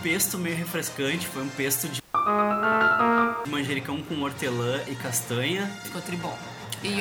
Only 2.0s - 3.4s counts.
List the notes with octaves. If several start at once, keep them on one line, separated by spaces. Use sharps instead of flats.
D6
G#3 D#6
D#6
E6
A3 F6
E6
F6
E6
A#3 D#6
D6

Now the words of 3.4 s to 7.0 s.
manjericão com hortelã e castanha. Ficou tribom. E